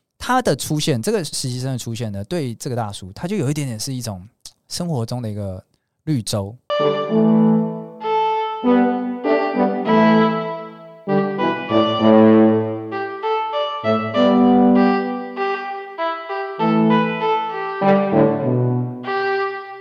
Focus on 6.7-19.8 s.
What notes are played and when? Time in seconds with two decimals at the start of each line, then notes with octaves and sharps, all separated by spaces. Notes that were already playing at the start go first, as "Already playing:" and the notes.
Already playing: D5
6.80 D3 G3
7.11 E3 A3
8.02 A4
8.64 G3 B3
9.25 A3 D4 G4
9.55 G3 B3
9.86 E3 A3 E4
11.08 D3 G3 G4
11.39 B2 E3 B4
11.70 A2 D5
12.00 A2
12.92 G4
13.23 A4
13.53 D5
13.84 A2 E5
14.15 G3 B3 D5
14.76 G4
15.37 G4
15.98 E4
16.29 G4
16.60 E3 A3 A4
16.90 B4
17.21 A4
17.51 G4
17.82 D3 G3
18.13 A2 D3
18.43 B2
19.05 G4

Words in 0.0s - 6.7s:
他的出现，这个实习生的出现呢，对这个大叔，他就有一点点是一种生活中的一个绿洲，